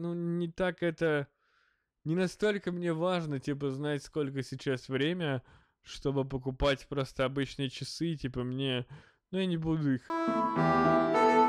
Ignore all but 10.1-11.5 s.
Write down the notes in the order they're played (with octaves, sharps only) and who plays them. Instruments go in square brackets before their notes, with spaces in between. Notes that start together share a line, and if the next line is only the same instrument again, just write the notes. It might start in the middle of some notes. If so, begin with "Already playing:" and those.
Already playing: [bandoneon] E4
[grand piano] A3
[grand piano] E2 [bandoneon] G4
[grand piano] E4
[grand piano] B3 [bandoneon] A4
[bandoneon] A4